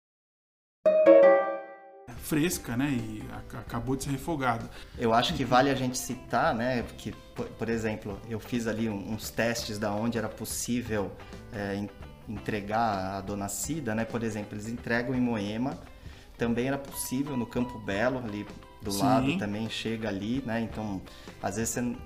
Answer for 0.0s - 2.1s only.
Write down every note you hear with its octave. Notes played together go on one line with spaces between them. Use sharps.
D#5
E4 A#4 C#5
G4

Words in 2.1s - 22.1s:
fresca, né? E a- acabou de ser refogada. Eu acho que vale a gente citar, né? Que, por, por exemplo, eu fiz ali uns testes da onde era possível é, en- entregar a Dona Cida, né? Por exemplo, eles entregam em Moema. Também era possível no Campo Belo, ali do Sim. lado, também chega ali, né? Então, às vezes você...